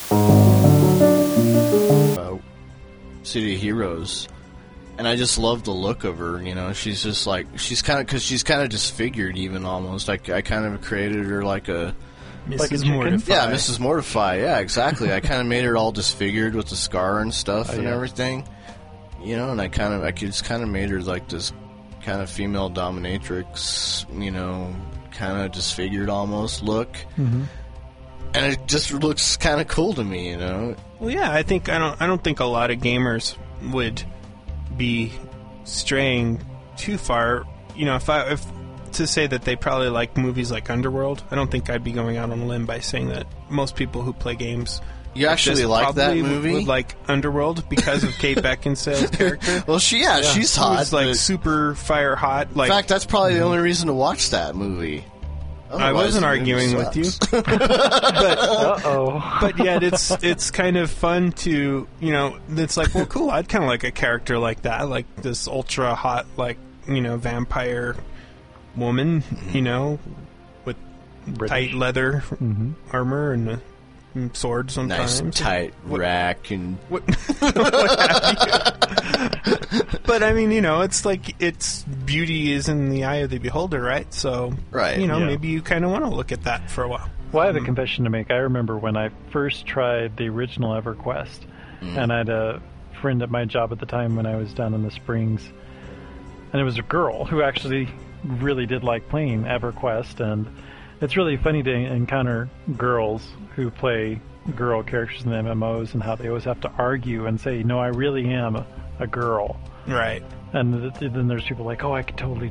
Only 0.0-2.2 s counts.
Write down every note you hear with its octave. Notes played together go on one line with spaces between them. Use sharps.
G#2
G#1
F#3
D3
F#3
D4
D4
A#2
D4
G#3
D3